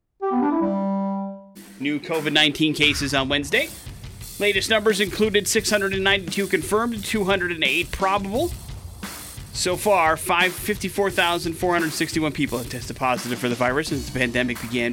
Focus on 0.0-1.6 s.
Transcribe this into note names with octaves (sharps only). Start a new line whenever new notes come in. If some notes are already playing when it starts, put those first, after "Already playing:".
G4
B3
D4
E4
G3